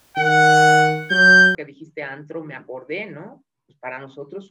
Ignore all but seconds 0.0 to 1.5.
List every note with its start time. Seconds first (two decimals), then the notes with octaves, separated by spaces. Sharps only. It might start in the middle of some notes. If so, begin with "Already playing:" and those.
0.17 D#3 F#5
1.10 F#3 G6